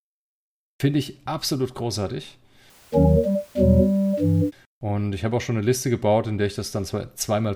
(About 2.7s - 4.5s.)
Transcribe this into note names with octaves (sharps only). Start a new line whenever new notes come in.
D#2 D#3 F#3 C#4
G3
E2 B2 F#3 G3
G2 E3